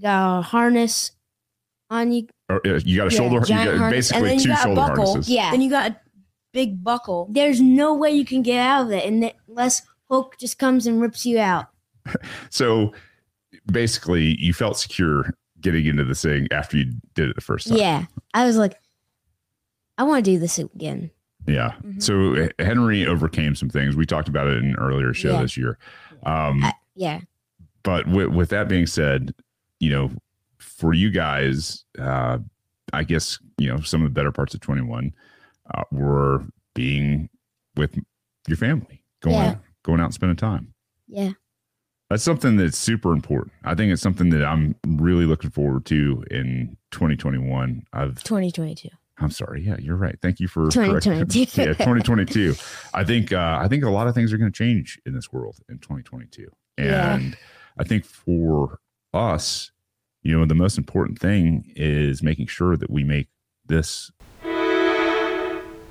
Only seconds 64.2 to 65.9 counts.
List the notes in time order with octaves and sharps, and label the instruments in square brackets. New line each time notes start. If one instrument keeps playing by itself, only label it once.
[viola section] E4 F#4 A4 D#5